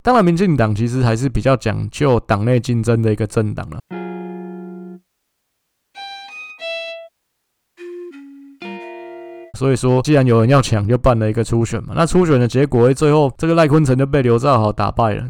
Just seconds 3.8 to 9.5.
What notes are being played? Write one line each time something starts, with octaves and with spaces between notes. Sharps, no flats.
F#3 F4 G#4
G5
D#6
E5
F4
C#4
G3 F4 A#4
E5